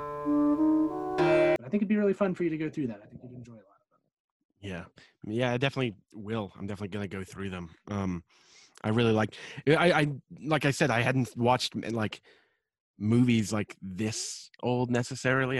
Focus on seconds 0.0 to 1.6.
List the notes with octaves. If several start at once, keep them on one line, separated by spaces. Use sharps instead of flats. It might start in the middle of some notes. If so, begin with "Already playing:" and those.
Already playing: D3
D4
D#4
F#4
D#2 D#3 F4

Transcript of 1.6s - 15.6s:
But I think it'd be really fun for you to go through that. I think you'd enjoy a lot of them. Yeah, yeah, I definitely will. I'm definitely gonna go through them. Um, I really like. I, I like I said, I hadn't watched like movies like this old necessarily.